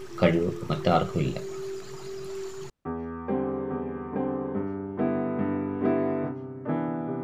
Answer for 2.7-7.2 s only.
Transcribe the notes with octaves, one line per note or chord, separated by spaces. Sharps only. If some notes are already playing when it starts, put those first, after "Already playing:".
E2
D3 G3 C4
E2
D3 G3 C4
G2
D3 G3 B3 E4
G2
D3 G3 B3 E4
C3
E3 B3 D4
C3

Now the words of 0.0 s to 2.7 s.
കഴിവ് മറ്റാർക്കുമില്ല.